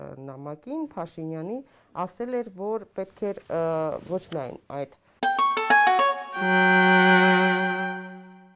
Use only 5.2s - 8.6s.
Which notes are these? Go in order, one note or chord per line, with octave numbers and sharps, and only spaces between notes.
G5
C#6
A4
G#5
F#4
C#5
F#3 G5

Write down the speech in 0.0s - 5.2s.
նամակին Փաշինյանի ասել էր որ պետք էր ոչ միայն այդ